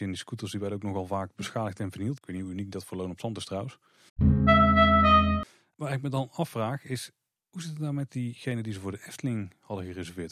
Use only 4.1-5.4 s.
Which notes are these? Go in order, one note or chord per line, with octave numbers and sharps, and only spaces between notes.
E2 C#3 G#3 C4
E5
E5
D#5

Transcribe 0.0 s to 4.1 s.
En die scooters die werden ook nogal vaak beschadigd en vernield. Ik weet niet hoe uniek dat voor Loon op Zand is trouwens.